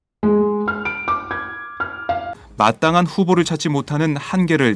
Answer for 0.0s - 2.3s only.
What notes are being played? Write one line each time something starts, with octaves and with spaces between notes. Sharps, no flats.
G#3
F6
D7
D6
G#6
F6
F5